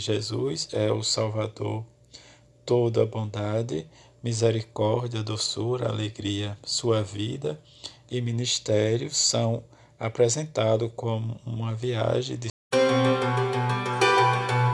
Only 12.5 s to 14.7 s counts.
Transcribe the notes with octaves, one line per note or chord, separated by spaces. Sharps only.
G3 C4
B2
G3
B2
G3
B2
G3
B2
G3 G4 B4
B2
G3
B2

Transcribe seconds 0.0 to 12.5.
Jesus é o Salvador, toda bondade, misericórdia, doçura, alegria, sua vida e ministério são apresentado como uma viagem de